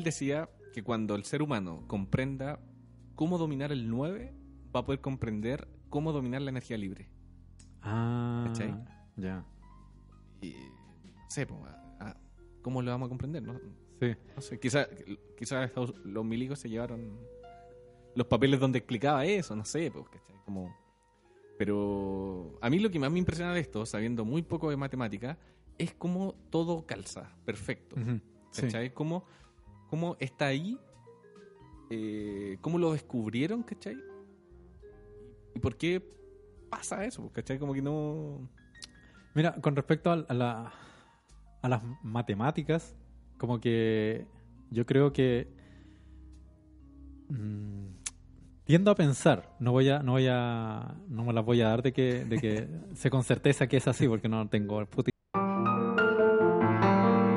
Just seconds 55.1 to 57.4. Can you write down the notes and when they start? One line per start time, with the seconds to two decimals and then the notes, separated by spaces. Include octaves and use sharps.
55.34 G3 D6
55.56 A#2
55.66 D#6
55.76 A#3
55.97 A3 F6
56.19 A3
56.40 F3
56.61 A2
56.82 G3
57.03 A#3